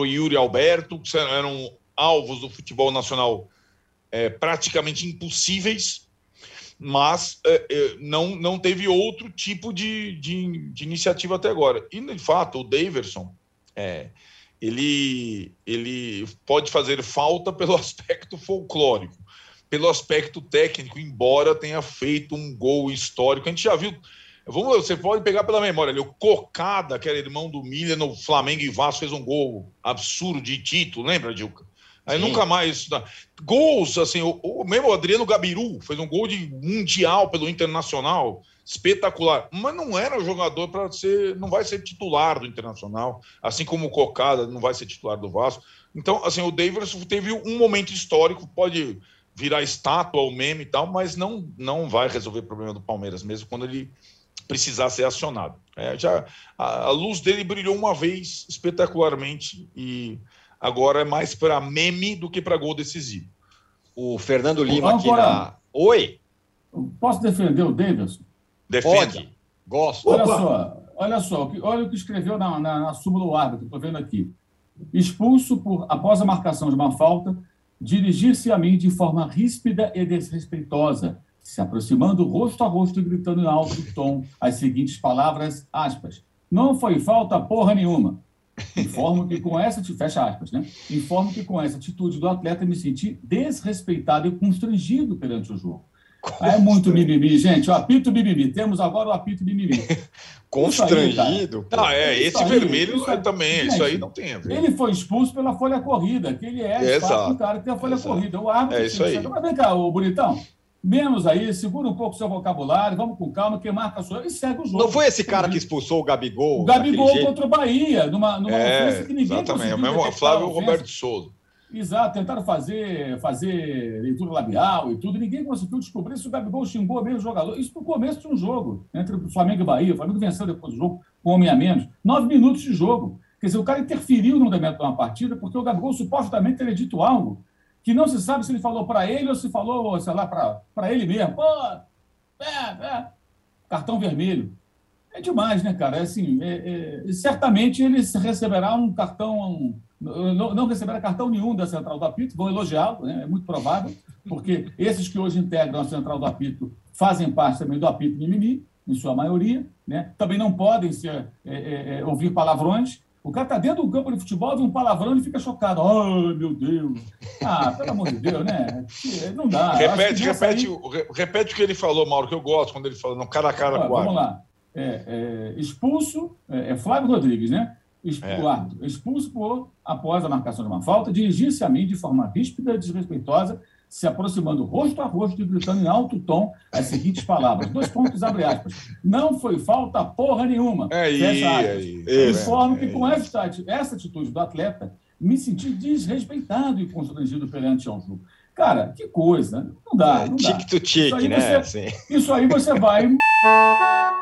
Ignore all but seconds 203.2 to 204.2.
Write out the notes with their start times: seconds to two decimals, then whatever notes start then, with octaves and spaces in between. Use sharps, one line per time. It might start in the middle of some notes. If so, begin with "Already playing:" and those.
Already playing: A5
203.44 A3
203.80 F#4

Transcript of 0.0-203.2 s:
o Yuri Alberto, que eram alvos do futebol nacional é, praticamente impossíveis mas é, é, não, não teve outro tipo de, de, de, iniciativa até agora. E, de fato, o Daverson, é, ele, ele pode fazer falta pelo aspecto folclórico, pelo aspecto técnico, embora tenha feito um gol histórico. A gente já viu. Vamos, você pode pegar pela memória ali, o Cocada, que era irmão do Milha no Flamengo e Vasco, fez um gol absurdo de título, lembra, Dilca? Aí Sim. nunca mais. Gols, assim, o, o, mesmo o Adriano Gabiru fez um gol de mundial pelo Internacional, espetacular. Mas não era jogador para ser. Não vai ser titular do Internacional, assim como o Cocada não vai ser titular do Vasco. Então, assim, o Davis teve um momento histórico, pode virar estátua ou meme e tal, mas não, não vai resolver o problema do Palmeiras, mesmo quando ele precisar ser acionado. É, já, a, a luz dele brilhou uma vez espetacularmente e Agora é mais para meme do que para gol decisivo. O Fernando Lima aqui na. Oi! Posso defender o Davidson? Defende. Pode. Gosto. Olha Opa. só, olha só, olha o que escreveu na, na, na súmula do árbitro, estou vendo aqui. Expulso por, após a marcação de uma falta, dirigir-se a mim de forma ríspida e desrespeitosa, se aproximando rosto a rosto e gritando em alto tom as seguintes palavras, aspas. Não foi falta porra nenhuma. Informo que com essa, fecha aspas, né? Informo que com essa atitude do atleta me senti desrespeitado e constrangido perante o jogo. é muito mimimi, gente. O apito mimimi. Temos agora o apito mimimi. Constrangido? Aí, não, é, esse aí, vermelho isso aí, também, gente, isso aí não tem ver. Ele foi expulso pela folha corrida, que ele é, Exato. um cara que tem a folha Exato. corrida. O árbitro. É isso aí. Mas vem cá, ô bonitão menos aí, segura um pouco o seu vocabulário, vamos com calma, quem marca sua e segue o jogo. Não foi esse cara que expulsou o Gabigol? O Gabigol contra o Bahia, numa, numa é, ofensa que ninguém Exatamente, o mesmo Flávio Roberto Souza. Exato, tentaram fazer, fazer leitura labial e tudo, ninguém conseguiu descobrir se o Gabigol xingou mesmo o jogador. Isso no começo de um jogo, entre o Flamengo e o Bahia. O Flamengo venceu depois do jogo com homem a menos. Nove minutos de jogo. Quer dizer, o cara interferiu no andamento de uma partida porque o Gabigol supostamente teria dito algo que não se sabe se ele falou para ele ou se falou, sei lá, para ele mesmo. Pô, é, é, cartão vermelho. É demais, né, cara? É assim, é, é, certamente ele receberá um cartão, não, não, receberá cartão nenhum da Central do Apito, vão elogiá-lo, né? é muito provável, porque esses que hoje integram a Central do Apito fazem parte também do Apito Mimimi, em sua maioria, né? também não podem ser, é, é, ouvir palavrões, o cara está dentro do campo de futebol, vê um palavrão e fica chocado. Ai, meu Deus. Ah, pelo amor de Deus, né? Não dá. Repete, repete, sair... repete o que ele falou, Mauro, que eu gosto quando ele fala no cara a cara com Vamos lá. É, é, expulso, é, é, Flávio Rodrigues, né? Expulso, é. expulso por, após a marcação de uma falta, dirigir-se a mim de forma ríspida e desrespeitosa se aproximando rosto a rosto e gritando em alto tom as seguintes palavras. Dois pontos, abre aspas. Não foi falta porra nenhuma. É aí, aí. Informo que com essa, essa atitude do atleta, me senti desrespeitado e constrangido perante ao jogo. Cara, que coisa. Não dá. Não tic to tic, né? Você, isso aí você vai,